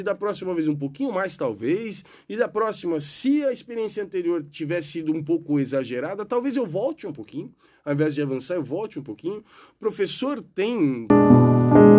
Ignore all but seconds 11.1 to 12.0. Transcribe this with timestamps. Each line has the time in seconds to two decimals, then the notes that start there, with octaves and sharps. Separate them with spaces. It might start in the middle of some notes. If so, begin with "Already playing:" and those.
Already playing: B2 G#3 D4
11.30 B2
11.71 G#3 D4